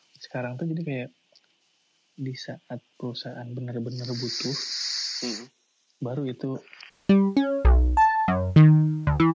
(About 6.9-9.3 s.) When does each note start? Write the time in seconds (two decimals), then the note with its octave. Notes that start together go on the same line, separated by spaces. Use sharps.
7.09 G3
7.37 C#4
7.65 B1
7.97 A5
8.28 F#2
8.56 D#3
9.07 D2
9.20 E3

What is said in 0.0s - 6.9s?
sekarang tuh jadi kayak di saat perusahaan benar-benar butuh Hmm. baru itu